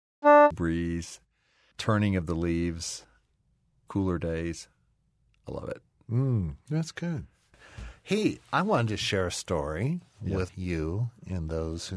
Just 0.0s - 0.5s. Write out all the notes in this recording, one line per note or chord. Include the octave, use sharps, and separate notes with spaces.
D4